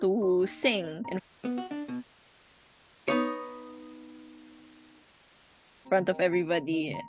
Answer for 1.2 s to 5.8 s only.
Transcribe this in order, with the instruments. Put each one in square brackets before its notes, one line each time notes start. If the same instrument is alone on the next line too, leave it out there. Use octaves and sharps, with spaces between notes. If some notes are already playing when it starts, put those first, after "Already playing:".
[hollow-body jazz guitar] B3
F#4
D4
B2
B3 D#4 C#5